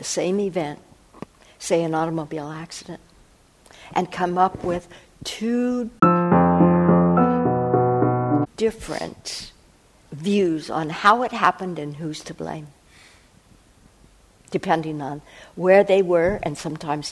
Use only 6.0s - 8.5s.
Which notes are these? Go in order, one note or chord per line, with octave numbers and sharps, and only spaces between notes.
F3 E6
F2
F3
F2
B3 E6
B2
B2
B2
D3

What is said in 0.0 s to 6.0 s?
same event, say an automobile accident, and come up with two